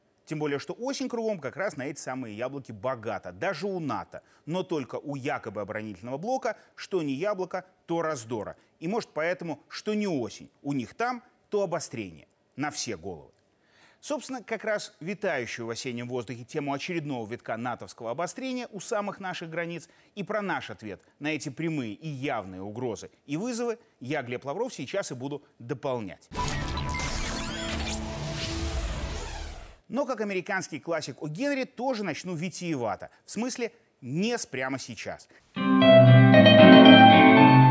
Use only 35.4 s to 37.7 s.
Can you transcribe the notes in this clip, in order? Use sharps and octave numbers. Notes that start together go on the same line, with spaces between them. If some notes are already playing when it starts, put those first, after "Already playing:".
G3 C4
B2 E5
G3 C4
A2 D#5
D#5
F#3 A3 C4 D#4
D#5
A2 G5
F#3 A3 C4 D#4
C3 A5